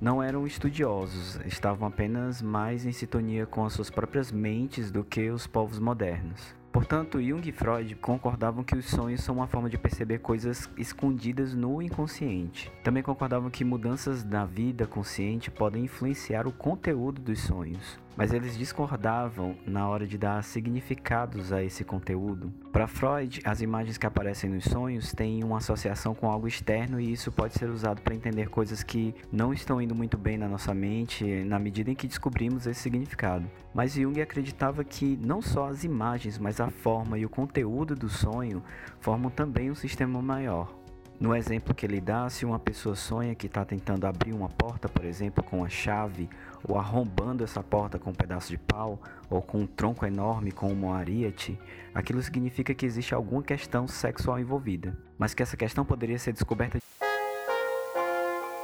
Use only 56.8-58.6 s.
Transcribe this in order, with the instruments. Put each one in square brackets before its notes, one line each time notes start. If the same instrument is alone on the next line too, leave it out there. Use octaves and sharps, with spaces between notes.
[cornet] G#4 [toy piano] C5 F5 A#5
[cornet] A#4 [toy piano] C5 G#5 C6
[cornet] F4 [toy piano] C5 G#5 C6
[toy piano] A#4 G#5 C6